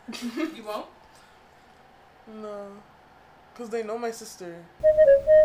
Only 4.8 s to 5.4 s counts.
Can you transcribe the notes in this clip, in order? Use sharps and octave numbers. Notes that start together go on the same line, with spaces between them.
D#5
D#5
C#5
D#5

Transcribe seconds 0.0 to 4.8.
you won't. No, cause they know my sister,